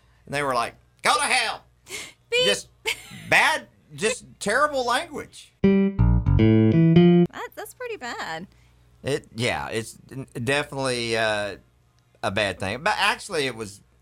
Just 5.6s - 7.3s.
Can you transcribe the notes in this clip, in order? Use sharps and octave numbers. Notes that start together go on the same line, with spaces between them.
G3
A#1
F#1
A2
E3
F3